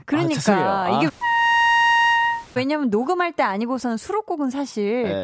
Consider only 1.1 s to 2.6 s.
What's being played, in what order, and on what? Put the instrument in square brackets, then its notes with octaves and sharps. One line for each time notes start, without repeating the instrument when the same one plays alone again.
[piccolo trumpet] A#5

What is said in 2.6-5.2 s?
왜냐면 녹음할 때 아니고서는 수록곡은 사실 네.